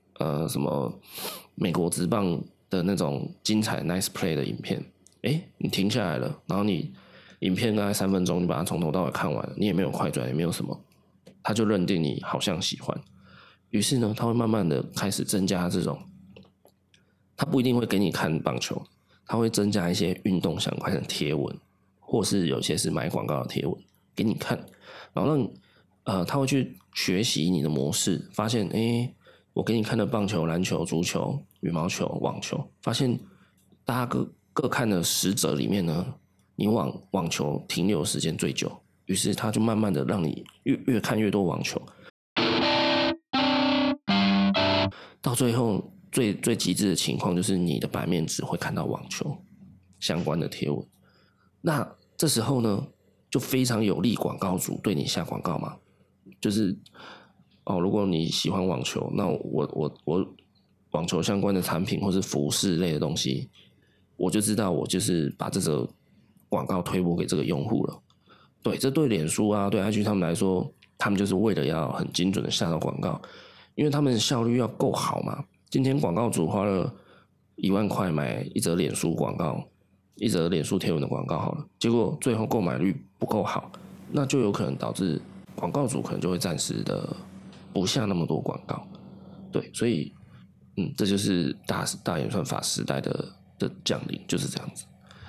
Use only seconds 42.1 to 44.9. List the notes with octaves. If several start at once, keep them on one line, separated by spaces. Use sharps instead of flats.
B3 D4 E4 F4 A4 A#4
C4 E4 D5 D#5 G5 A5
C4 D4
G3 F5
G2 D4 E5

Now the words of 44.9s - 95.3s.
到最后最最极致的情况就是你的版面只会看到网球相关的贴文。那这时候呢，就非常有利广告主对你下广告嘛，就是哦，如果你喜欢网球，那我我我。网球相关的产品或是服饰类的东西，我就知道我就是把这个广告推播给这个用户了。对，这对脸书啊，对 IG 他们来说，他们就是为了要很精准的下到广告，因为他们效率要够好嘛。今天广告主花了一万块买一则脸书广告，一则脸书贴文的广告好了，结果最后购买率不够好，那就有可能导致广告主可能就会暂时的不下那么多广告。对，所以嗯，这就是大大演算法时代的的降临，就是这样子，